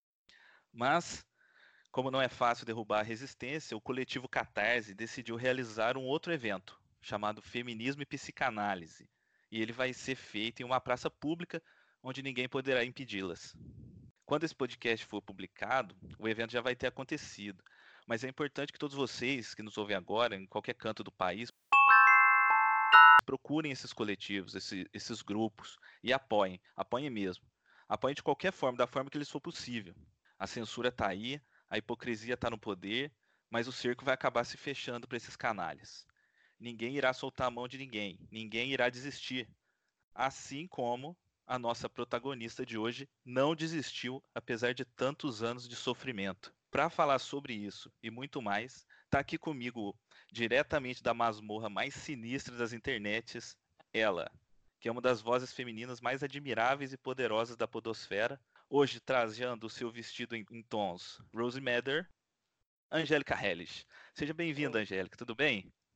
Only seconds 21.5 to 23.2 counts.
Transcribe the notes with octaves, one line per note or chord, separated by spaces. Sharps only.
G#5 C#6 E7
C6 E6 G6 A6
C7
A5
A5 B5 E6 F#6 A#6 F7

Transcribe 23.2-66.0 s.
procurem esses coletivos, esse, esses grupos e apoiem. Apoiem mesmo. Apoiem de qualquer forma, da forma que lhes for possível. A censura está aí, a hipocrisia está no poder, mas o cerco vai acabar se fechando para esses canalhas. Ninguém irá soltar a mão de ninguém, ninguém irá desistir. Assim como a nossa protagonista de hoje não desistiu, apesar de tantos anos de sofrimento. Para falar sobre isso e muito mais, está aqui comigo, diretamente da masmorra mais sinistra das internets, ela, que é uma das vozes femininas mais admiráveis e poderosas da podosfera, hoje trazendo o seu vestido em, em tons Rose Madder, Angélica Hellish. Seja bem-vinda, Angélica, tudo bem?